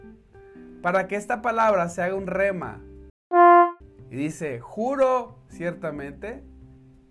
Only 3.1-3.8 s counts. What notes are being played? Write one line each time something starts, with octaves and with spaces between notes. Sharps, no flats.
F4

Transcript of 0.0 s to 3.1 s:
Para que esta palabra se haga un rema.